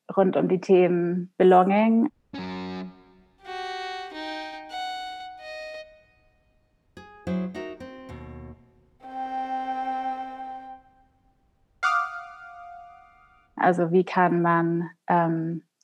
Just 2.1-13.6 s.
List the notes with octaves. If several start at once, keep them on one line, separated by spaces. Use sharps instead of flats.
F#3 C#4
F#4 G4
D#4 G5
F#5
D#5
G#4
F#3 E4 G#4 C5
D#4 F#4 A#4 E5
C4
D#2 B2
C4 G5
F5 F#5 D6 D#6 F6